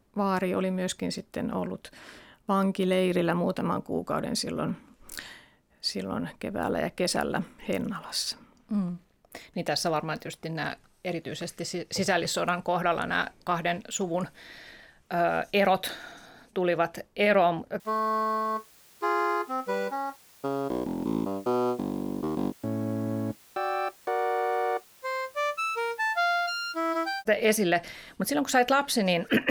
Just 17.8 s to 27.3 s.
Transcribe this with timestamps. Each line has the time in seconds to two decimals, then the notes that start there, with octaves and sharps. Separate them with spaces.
17.86 A3
19.02 F4 G#4
19.48 C4
19.67 G3 B4
19.91 C#4
20.44 C#3
20.69 B1
20.85 F1
21.05 A1
21.26 G2
21.46 B2
21.78 G1
22.22 D#2
22.36 G1
22.64 A2 C#4
23.56 F#4 D5 G5 E6
24.07 F#4 A#4 D5 F#5
25.04 C5
25.36 D5
25.58 E6
25.77 A#4
25.99 A5
26.16 F5
26.47 F6
26.76 E4
26.94 E4
27.06 G5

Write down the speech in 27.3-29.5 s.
esille. Mutta silloin kun sait lapsi, niin